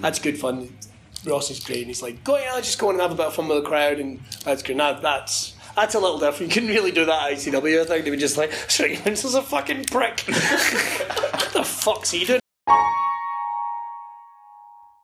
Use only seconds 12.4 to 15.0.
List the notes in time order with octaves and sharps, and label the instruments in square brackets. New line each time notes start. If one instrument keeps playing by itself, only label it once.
[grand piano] G#5 A#5 C#6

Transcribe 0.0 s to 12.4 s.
that's good fun. Ross is great, and he's like, go yeah, I'll just go and have a bit of fun with the crowd, and that's good. Now that's that's a little different. You couldn't really do that ICW. thing. they were just like, Strick Vince is a fucking prick. what the fuck's he doing?